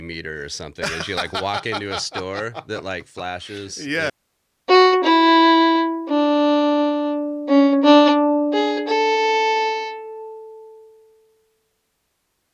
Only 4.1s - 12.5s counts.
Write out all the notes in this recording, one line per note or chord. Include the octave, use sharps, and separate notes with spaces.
F#4
E4
D4
C#4
D4
G#4
A4